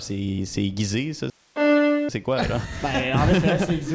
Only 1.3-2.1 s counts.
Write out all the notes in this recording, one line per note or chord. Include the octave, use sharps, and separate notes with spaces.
D4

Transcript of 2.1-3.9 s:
C'est quoi, là? Ben, en effet, c'est aiguisé.